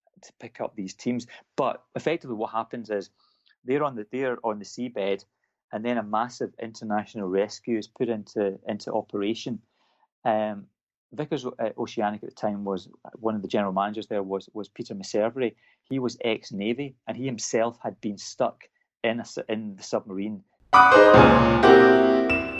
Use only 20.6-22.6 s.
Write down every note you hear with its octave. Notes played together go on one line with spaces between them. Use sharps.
F#5 B5 D6 D#6 F#6
D#4 G#4 B4 C5
C#2 A#2 C#4 G#5
A#3 C4 E4 F#4 G4
E7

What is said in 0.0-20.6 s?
to pick up these teams. But effectively, what happens is they're on the they're on the seabed, and then a massive international rescue is put into into operation. Um, Vickers uh, Oceanic at the time was one of the general managers there was was Peter Messervy. He was ex Navy, and he himself had been stuck in a, in the submarine